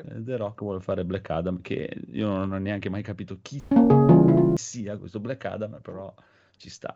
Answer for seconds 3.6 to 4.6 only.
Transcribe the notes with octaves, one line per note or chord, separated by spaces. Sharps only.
A#3 C#4
C#3 G#4
E3 G3 C#4 F4
C#3 E4
F4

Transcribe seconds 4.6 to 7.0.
sia questo Black Adam, però ci sta.